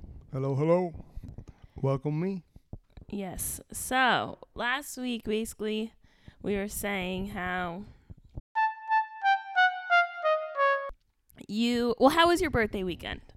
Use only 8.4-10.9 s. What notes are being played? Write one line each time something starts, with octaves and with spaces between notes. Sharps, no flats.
A5
A5
G5
F#5
F5
D#5
C#5